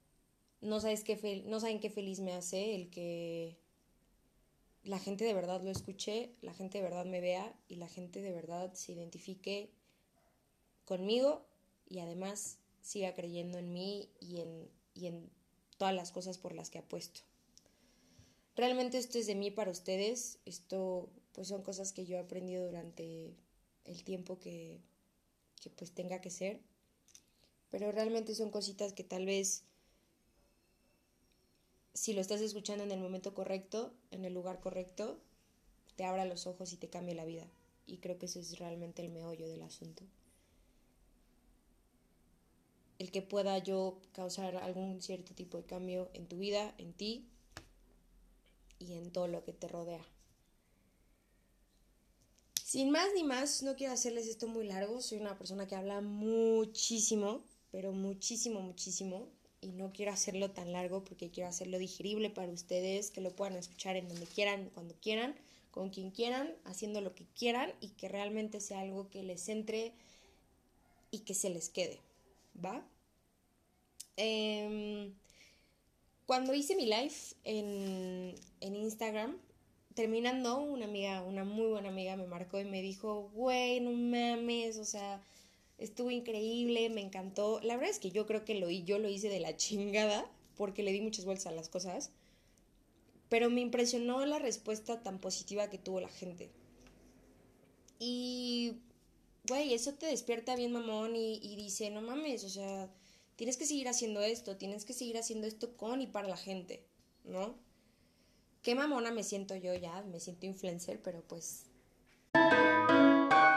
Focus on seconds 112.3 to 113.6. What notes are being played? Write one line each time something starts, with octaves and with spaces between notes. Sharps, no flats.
E4 A5
A2 D#4 B4
C#4 E4
D#4 G5 C#6 F#6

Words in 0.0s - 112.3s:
no, sabes qué no saben qué feliz me hace el que la gente de verdad lo escuche, la gente de verdad me vea y la gente de verdad se identifique conmigo y además siga creyendo en mí y en, y en todas las cosas por las que apuesto. Realmente esto es de mí para ustedes, esto pues son cosas que yo he aprendido durante el tiempo que, que pues tenga que ser, pero realmente son cositas que tal vez si lo estás escuchando en el momento correcto, en el lugar correcto, te abra los ojos y te cambie la vida. Y creo que ese es realmente el meollo del asunto el que pueda yo causar algún cierto tipo de cambio en tu vida, en ti y en todo lo que te rodea. Sin más ni más, no quiero hacerles esto muy largo, soy una persona que habla muchísimo, pero muchísimo, muchísimo, y no quiero hacerlo tan largo porque quiero hacerlo digerible para ustedes, que lo puedan escuchar en donde quieran, cuando quieran, con quien quieran, haciendo lo que quieran y que realmente sea algo que les entre y que se les quede. ¿va? Em, cuando hice mi live en, en Instagram, terminando, una amiga, una muy buena amiga me marcó y me dijo, güey, no mames, o sea, estuvo increíble, me encantó. La verdad es que yo creo que lo, yo lo hice de la chingada, porque le di muchas vueltas a las cosas, pero me impresionó la respuesta tan positiva que tuvo la gente. Y güey, eso te despierta bien mamón y, y dice, no mames, o sea, tienes que seguir haciendo esto, tienes que seguir haciendo esto con y para la gente, ¿no? Qué mamona me siento yo ya, me siento influencer, pero pues